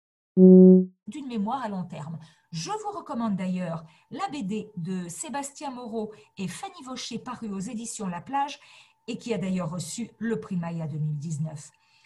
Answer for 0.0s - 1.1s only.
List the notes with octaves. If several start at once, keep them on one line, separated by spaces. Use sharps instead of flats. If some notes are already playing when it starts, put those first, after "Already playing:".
F#3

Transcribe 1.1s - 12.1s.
d'une mémoire à long terme. Je vous recommande d'ailleurs la BD de Sébastien Moreau et Fanny Vaucher parue aux éditions La Plage et qui a d'ailleurs reçu le prix Maya 2019.